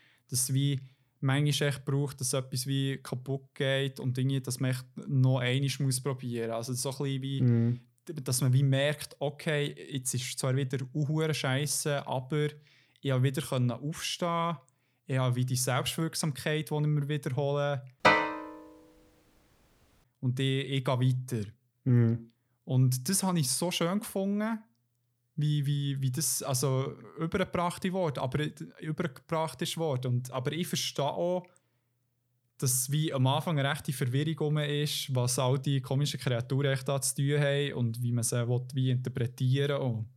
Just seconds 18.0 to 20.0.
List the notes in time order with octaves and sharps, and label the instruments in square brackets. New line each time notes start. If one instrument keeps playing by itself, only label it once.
[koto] D#4 A4 B4 C5 D5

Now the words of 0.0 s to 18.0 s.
dass wie manchmal echt braucht, dass etwas wie kaputt geht und Dinge, dass man echt noch einmal muss probieren. Also so ein bisschen wie mhm dass man wie merkt, okay, jetzt ist zwar wieder uhure Scheiße, aber ich habe wieder aufstehen, ich habe wieder die Selbstwirksamkeit, die ich mir wiederhole